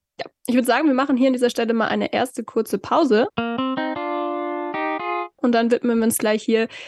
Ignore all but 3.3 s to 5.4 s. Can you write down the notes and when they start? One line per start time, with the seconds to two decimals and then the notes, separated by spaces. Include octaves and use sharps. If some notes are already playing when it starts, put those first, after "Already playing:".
3.38 A#3
3.58 C4
3.77 C4 D#4
3.96 D4 F4
4.74 D#4 G4
4.99 F4 G#4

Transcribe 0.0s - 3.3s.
Ja, ich würde sagen, wir machen hier an dieser Stelle mal eine erste kurze Pause